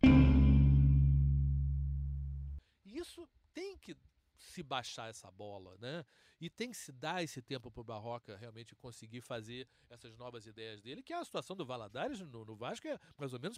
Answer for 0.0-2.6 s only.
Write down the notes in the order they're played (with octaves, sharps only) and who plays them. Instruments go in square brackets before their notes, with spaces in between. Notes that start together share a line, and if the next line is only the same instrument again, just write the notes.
[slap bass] C#2 C4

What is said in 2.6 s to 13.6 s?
E isso tem que se baixar essa bola, né? E tem que se dar esse tempo para o Barroca realmente conseguir fazer essas novas ideias dele, que é a situação do Valadares no, no, Vasco é mais ou menos